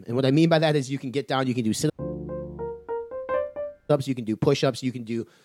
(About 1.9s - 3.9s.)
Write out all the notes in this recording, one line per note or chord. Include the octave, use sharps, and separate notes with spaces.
D2 D3 F3 C5
C5
A#4
A#4
C5
C5
D5
D5